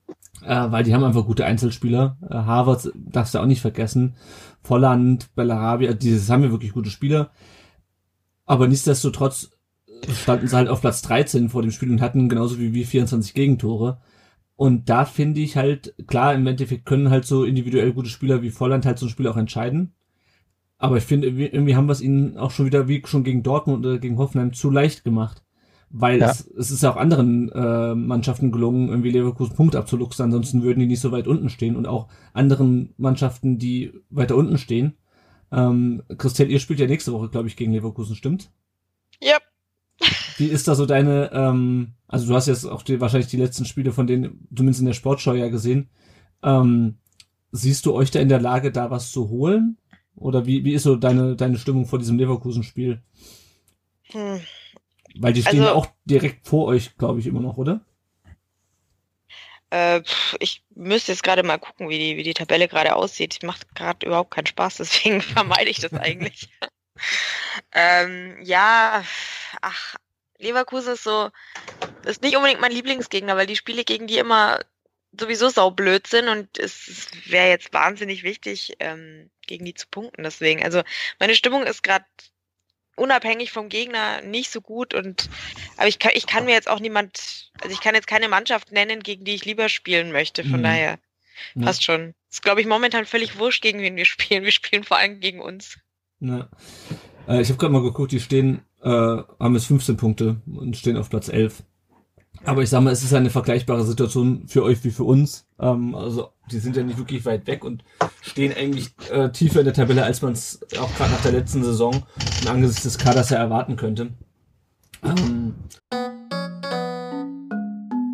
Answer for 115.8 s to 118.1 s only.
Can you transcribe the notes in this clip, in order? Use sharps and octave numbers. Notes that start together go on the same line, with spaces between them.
A#3 B3
F3 C#4
C#4
F3 B3
C#4
G#3
B3